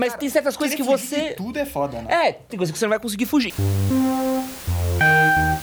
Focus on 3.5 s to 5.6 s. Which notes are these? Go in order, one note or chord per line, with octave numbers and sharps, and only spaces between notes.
G2
C4
F2
D#3 G5
D#2